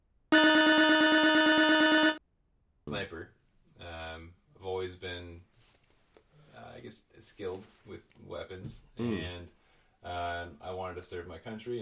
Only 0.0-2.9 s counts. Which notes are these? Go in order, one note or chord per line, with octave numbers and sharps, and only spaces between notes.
D#4 F#6 A6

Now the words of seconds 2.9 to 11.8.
sniper. Um, I've always been, uh, I guess, skilled with weapons, Mm. and um, I wanted to serve my country.